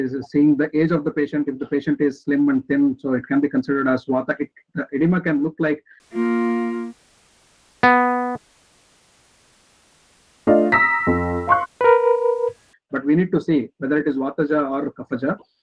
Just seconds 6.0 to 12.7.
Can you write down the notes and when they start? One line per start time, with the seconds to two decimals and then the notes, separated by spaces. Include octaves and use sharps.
6.13 A#3 F4
7.83 B3
10.47 A3 D4 F4 D#5 F5
10.72 A#5 D#6 E6 A#6 B6
11.07 F2
11.47 F5 C6 C#6 F#6
11.81 A#4 B4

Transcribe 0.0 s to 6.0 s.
seeing the age of the patient, if the patient is slim and thin, so it can be considered as vata. It, the edema can look like,